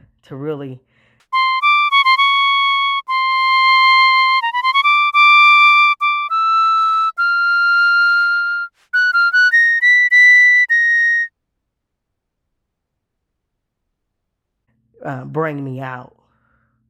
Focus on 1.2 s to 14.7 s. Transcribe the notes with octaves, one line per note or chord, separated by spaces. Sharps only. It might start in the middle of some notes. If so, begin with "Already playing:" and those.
C6
D6
C#6
C6
C#6
C6
A#5
B5
C6
C#6
D6
D6
D6
E6
F6
F#6
F6
F#6
A#6
B6
B6
A#6